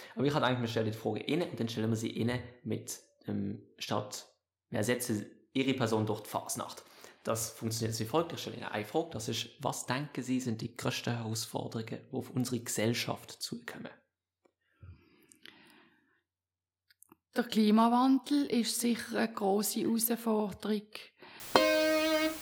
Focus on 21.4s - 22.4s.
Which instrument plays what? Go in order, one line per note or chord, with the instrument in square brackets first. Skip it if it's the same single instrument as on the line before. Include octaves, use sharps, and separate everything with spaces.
[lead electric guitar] D#4 [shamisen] C5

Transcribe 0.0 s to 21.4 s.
Aber ich hatte eigentlich, wir stellen die Frage innen und dann stellen wir sie innen mit ähm, statt, wir ersetzen ihre Person durch die Fasnacht. Das funktioniert wie folgt. Ich stelle Ihnen eine Frage. Das ist, was denken Sie sind die größten Herausforderungen, die auf unsere Gesellschaft zukommen? Der Klimawandel ist sicher eine grosse Herausforderung.